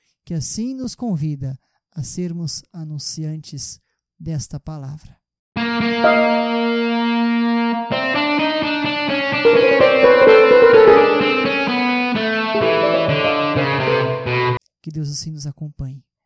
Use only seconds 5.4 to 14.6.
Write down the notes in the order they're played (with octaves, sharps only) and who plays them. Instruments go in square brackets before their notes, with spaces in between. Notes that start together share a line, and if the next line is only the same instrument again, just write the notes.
[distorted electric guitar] A#3
A#3
[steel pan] D#5 F5
[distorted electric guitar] C4 [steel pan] D5 E5
[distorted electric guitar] D4
D#4
D4
D4
C#4
D4
[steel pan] A#4
[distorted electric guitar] C#4 [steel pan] B4
[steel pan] C5
C#5
[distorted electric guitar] C4 [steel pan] C5 D5
[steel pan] B4 C#5
C5
[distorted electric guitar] C4 [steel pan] A4 B4
[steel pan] B4
A#4
[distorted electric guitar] C#4 [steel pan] A4
[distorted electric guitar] C#4 [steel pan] G#4 A#4
[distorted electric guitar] D4
C4
C#4
B3
A3
[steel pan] G#4
[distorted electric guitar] E3 [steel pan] G4 A4
[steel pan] D5
C#5 D#5
[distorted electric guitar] D3
[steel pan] D#5 F5
[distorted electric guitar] C#3 [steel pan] A#4 C5
[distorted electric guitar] C3
[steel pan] A4 B4
[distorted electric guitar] B2